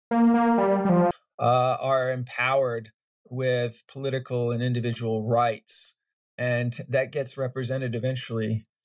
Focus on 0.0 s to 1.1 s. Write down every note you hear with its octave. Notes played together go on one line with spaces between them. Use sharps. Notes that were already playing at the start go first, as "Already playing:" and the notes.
A#3
A#3
G3
G3
F3